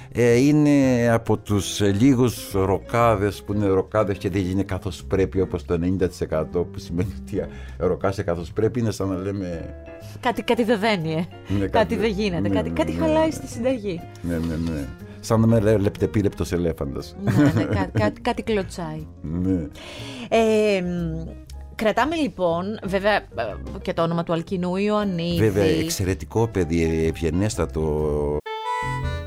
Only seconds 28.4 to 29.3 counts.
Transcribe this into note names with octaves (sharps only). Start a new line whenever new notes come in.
A4
B4
F1
E2 D4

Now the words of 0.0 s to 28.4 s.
είναι από τους ε, λίγους ροκάδες που είναι ροκάδες και δεν γίνει καθώς πρέπει όπως το 90% που σημαίνει ότι ροκάσε καθώς πρέπει είναι σαν να λέμε Κάτι, κάτι δεν δένει, ε. Ναι, κάτι, κάτι- δεν γίνεται. ναι, κάτι ναι, κάτι ναι, χαλάει ναι. στη συνταγή. ναι ναι ναι σαν να είμαι λεπτεπίλεπτος ελέφαντας ναι, ναι, κά- κάτι, κάτι κλωτσάει. ναι. Ε, μ, κρατάμε λοιπόν, βέβαια, ε, και το όνομα του Αλκινού Ιωαννίδη. Βέβαια, εξαιρετικό παιδί, ευγενέστατο,